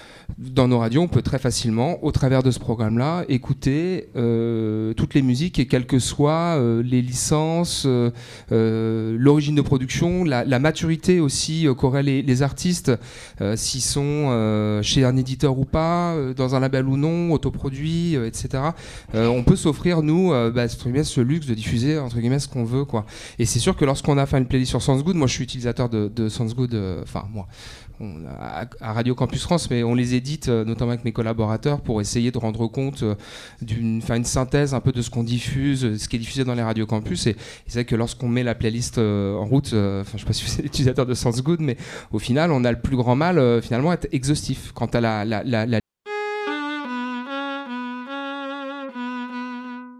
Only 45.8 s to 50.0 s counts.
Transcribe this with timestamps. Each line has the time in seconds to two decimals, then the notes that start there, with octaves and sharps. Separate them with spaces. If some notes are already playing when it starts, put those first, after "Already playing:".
46.07 G#4
46.47 D4
46.88 B3
47.29 C#4
47.69 B3
48.10 C#4
48.92 B3
49.32 B3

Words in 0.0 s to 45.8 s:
dans nos radios, on peut très facilement, au travers de ce programme-là, écouter euh, toutes les musiques et quelles que soient euh, les licences, euh, l'origine de production, la, maturité aussi qu'auraient les, artistes, s'ils sont chez un éditeur ou pas, dans un label ou non, autoproduit, etc. on peut s'offrir, nous, bah, ce luxe de diffuser entre guillemets ce qu'on veut. Quoi. Et c'est sûr que lorsqu'on a fait une playlist sur SoundsGood, moi je suis utilisateur de, de SoundsGood, enfin moi, à, Radio Campus France, mais on les édite, euh, notamment avec mes collaborateurs, pour essayer de rendre compte euh, d'une, une synthèse un peu de ce qu'on diffuse, ce qui est diffusé dans les radios campus. Et, c'est vrai que lorsqu'on met la playlist euh, en route, enfin, je sais pas si vous êtes utilisateur de Sounds Good, mais au final, on a le plus grand mal finalement à être exhaustif quant à la,